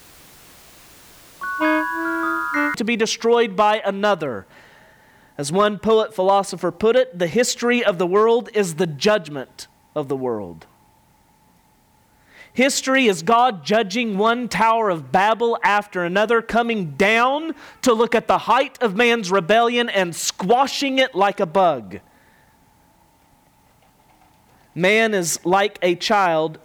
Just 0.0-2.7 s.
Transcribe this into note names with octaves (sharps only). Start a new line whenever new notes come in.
C#6 F#6
D#4 B5 F#6 G#6
E4
F6
D#6 F6
D4 F#6 A#6 C7